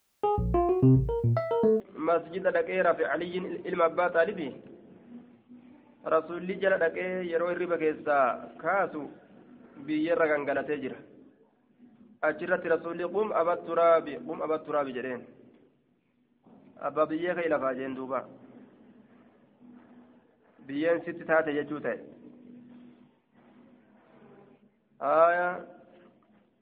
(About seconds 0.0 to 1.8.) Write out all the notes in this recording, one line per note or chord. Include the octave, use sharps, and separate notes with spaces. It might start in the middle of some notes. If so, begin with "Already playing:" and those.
G#4
A#1
F4
F#4
C3
A1
A#4
A#2
E5
A#4
A3